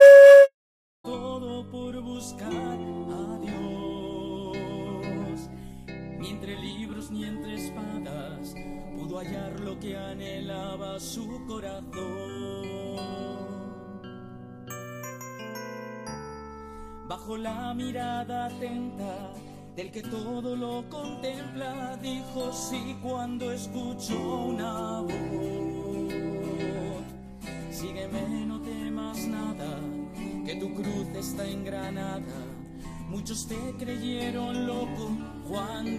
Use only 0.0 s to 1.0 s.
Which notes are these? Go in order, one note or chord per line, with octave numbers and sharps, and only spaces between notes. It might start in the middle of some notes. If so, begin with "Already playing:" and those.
Already playing: C#5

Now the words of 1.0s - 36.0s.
todo por buscar a Dios. Ni entre libros ni entre espadas pudo hallar lo que anhelaba su corazón. Bajo la mirada atenta del que todo lo contempla, dijo sí cuando escuchó una voz sígueme, no temas nada, que tu cruz está engranada. Muchos te creyeron loco, Juan